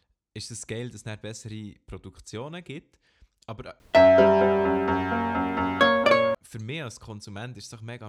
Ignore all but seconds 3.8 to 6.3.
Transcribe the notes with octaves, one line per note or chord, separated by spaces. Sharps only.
F#2 E5
G3
G3
F#2
F#2
A#3
F#2
F#2
A#3 C#5
A#2 D5
C#5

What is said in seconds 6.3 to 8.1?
für mich als Konsument ist es doch mega